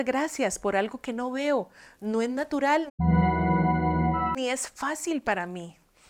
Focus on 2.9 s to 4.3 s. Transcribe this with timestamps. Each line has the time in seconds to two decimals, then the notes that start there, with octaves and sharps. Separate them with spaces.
2.98 D#2 E3 F#3 F#5 B5 C7
4.11 B5 E6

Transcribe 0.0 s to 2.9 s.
gracias por algo que no veo no es natural